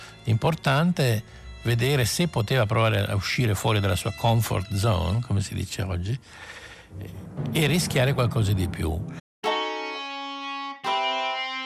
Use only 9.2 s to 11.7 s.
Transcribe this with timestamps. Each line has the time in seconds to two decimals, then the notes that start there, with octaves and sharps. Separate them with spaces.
9.44 C#4 D#4 F#4 A4
10.84 C4 G4 B4 E5